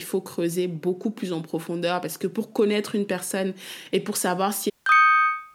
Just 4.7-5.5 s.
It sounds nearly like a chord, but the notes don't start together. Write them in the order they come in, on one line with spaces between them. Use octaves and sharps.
G6 D#6 C#7